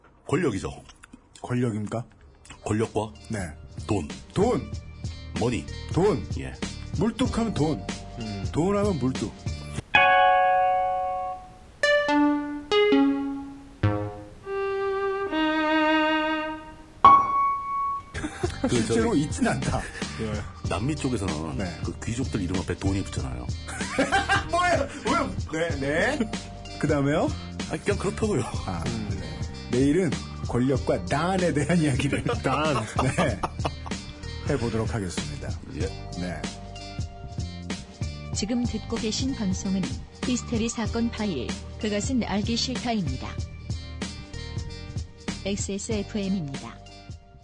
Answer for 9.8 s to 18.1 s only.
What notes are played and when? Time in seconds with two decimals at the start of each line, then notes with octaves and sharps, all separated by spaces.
9.95 C#5 F#5 G#5
11.83 D5
12.08 D4
12.72 G#4
12.92 C#4
13.83 G#2
14.46 G4
15.30 D#4
17.05 C#6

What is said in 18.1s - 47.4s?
그 실제로 있진 않다. 남미 쪽에서는 네. 그 귀족들 이름 앞에 돈이 붙잖아요. 뭐예요? 뭐요? 네, 네. 그 다음에요? 아, 그냥 그렇다고요. 아, 네. 내일은 권력과 단에 대한 이야기를. 단. 네. 해보도록 하겠습니다. 예. 네. 지금 듣고 계신 방송은 히스테리 사건 파일, 그것은 알기 싫다입니다. XSFM입니다.